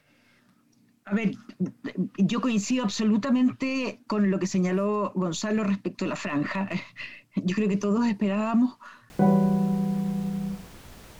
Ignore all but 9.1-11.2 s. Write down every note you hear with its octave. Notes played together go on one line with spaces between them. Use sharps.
E3 F#3 G3 B4 F#5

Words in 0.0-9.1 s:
A ver, yo coincido absolutamente con lo que señaló Gonzalo respecto a la franja. Yo creo que todos esperábamos